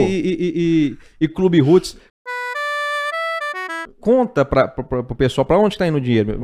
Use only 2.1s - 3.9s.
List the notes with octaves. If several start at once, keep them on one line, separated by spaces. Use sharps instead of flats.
B4
D5
E5
D5
F#4
E4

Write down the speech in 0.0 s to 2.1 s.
E, e, e, e, Clube Roots.